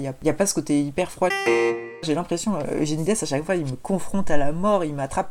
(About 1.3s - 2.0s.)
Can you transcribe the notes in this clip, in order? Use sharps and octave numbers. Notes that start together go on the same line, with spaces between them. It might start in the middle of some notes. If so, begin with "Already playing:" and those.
Already playing: G4
A#2